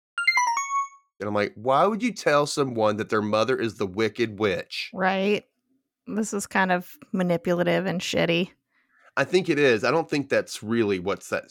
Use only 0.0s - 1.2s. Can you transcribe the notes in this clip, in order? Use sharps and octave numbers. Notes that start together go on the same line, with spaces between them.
F6
C7
B5
A#5
C#6